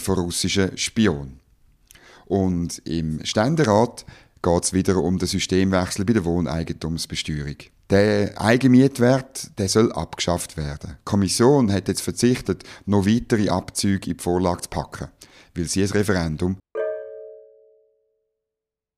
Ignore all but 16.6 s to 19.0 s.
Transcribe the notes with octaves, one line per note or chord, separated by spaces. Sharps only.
A4 C#5 D#5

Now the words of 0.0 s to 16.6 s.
von russischen Spionen. Und im Ständerat geht es wieder um den Systemwechsel bei der Wohneigentumsbesteuerung. Der Eigenmietwert der soll abgeschafft werden. Die Kommission hat jetzt verzichtet, noch weitere Abzüge in die Vorlage zu packen, weil sie ein Referendum